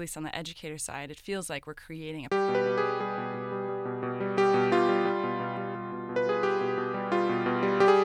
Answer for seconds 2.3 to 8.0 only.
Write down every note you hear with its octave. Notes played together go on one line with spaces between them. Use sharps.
G3 G4
B2
B4
B2
G#4
G3
G3 G#4
B2
B2
G3
G3
B2
B2
G3
G3 G4
B2
B2 F4
G3
G3
B2
B2
G3
G3
B2
B2
B4
G3 G#4
G3 G4
B2
B2
G3
G3 F4
B2
B2
G3
G3 G4
G#4